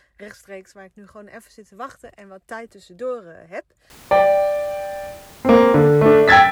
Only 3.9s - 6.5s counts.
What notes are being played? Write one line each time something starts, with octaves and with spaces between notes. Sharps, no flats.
D5 G5
A#3 C4
D3
A3 D4
G5 E6 G#6 A6 B6